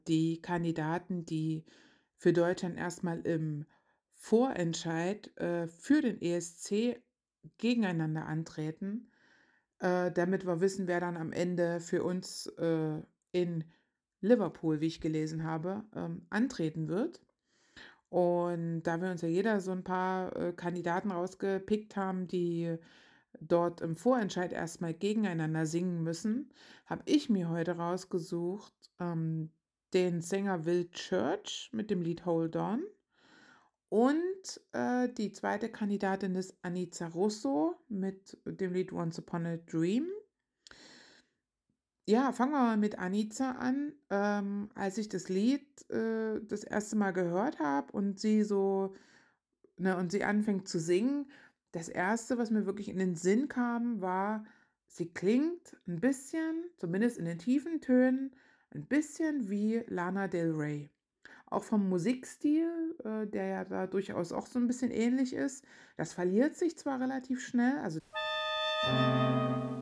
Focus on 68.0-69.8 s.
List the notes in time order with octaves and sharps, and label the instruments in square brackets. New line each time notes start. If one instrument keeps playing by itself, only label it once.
[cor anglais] D#5 [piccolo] A5
[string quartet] C3 [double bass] A3 B3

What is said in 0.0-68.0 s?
die Kandidaten, die für Deutschland erstmal im Vorentscheid äh, für den ESC gegeneinander antreten, äh, damit wir wissen, wer dann am Ende für uns äh, in Liverpool, wie ich gelesen habe, ähm, antreten wird. Und da wir uns ja jeder so ein paar äh, Kandidaten rausgepickt haben, die dort im Vorentscheid erstmal gegeneinander singen müssen, habe ich mir heute rausgesucht ähm, den Sänger Will Church mit dem Lied Hold On. Und äh, die zweite Kandidatin ist Anita Russo mit dem Lied Once Upon a Dream. Ja, fangen wir mal mit Anita an. Ähm, als ich das Lied äh, das erste Mal gehört habe und sie so, ne, und sie anfängt zu singen, das erste, was mir wirklich in den Sinn kam, war, sie klingt ein bisschen, zumindest in den tiefen Tönen, ein bisschen wie Lana Del Rey. Auch vom Musikstil, äh, der ja da durchaus auch so ein bisschen ähnlich ist. Das verliert sich zwar relativ schnell, also